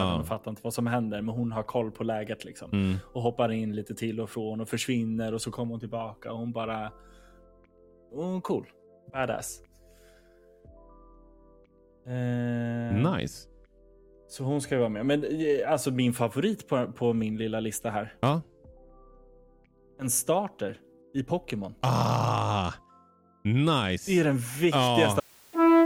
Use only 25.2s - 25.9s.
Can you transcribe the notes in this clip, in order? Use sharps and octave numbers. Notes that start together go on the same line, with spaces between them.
E4